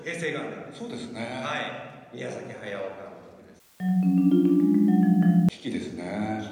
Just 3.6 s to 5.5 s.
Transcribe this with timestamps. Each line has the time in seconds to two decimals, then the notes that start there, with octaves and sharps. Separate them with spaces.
3.80 F#3
3.89 F3
4.03 C#4
4.18 D4
4.32 F4
4.45 D4
4.60 G#3
4.75 G#3
4.88 F#3
5.03 F3
5.22 F3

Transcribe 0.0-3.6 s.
平成元年。そうですね。はい。宮崎駿監督です。